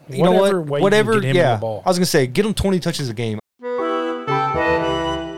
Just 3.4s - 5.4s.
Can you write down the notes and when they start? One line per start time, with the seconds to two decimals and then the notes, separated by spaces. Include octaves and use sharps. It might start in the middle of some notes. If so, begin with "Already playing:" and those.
3.62 B3
3.78 E4 G4 C#6
4.27 C#3 G4 A4 G5 B5
4.54 D#2 E3 B4 D#5 A5
4.81 C#2 G4 B5 F#6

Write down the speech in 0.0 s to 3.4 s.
You know Whatever what? way you Whatever. can get him yeah. I was gonna say, get him 20 touches a game.